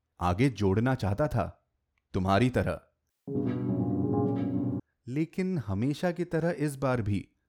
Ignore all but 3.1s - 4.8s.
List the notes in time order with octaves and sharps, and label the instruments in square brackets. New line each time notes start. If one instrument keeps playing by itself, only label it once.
[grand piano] C#3
G2 B2
G2 B2
G2
F#2 A#2
F#2 A#2
G2 B2
A#2 C#3
A#2 C#3
F#2 A#2
G2 B2
G2 B2